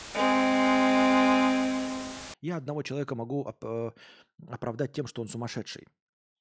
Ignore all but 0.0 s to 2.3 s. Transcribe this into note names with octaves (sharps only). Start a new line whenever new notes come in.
G#3 C4